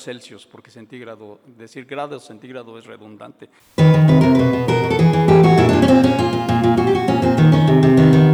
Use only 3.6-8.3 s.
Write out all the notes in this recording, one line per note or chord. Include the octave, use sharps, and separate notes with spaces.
D#3 B4
D#3
C3 B4
C3 A#4
B2 B4
B2
B2 A#4
B2
A4
E3 G#4
E3
A2 G4
A2 F#4
A#2 E4
A#2 D4
C#4
A#2 C4
A#2 C#4
A#2 F4
A#2
A#2
A#2
A#2 F#4
G4
A#2 F#4
A#2 C#4
A#2 C4
D#3 B3
D#3 C#4
C3
C3
D#3 B3
D#3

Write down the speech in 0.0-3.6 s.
Celsius, porque centígrado, decir grados centígrados es redundante,